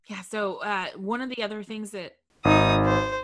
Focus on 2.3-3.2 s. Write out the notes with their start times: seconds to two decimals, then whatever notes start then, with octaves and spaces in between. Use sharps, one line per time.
2.45 G#1 D#4 D#6
2.85 C5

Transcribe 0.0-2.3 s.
Yeah. So uh, one of the other things that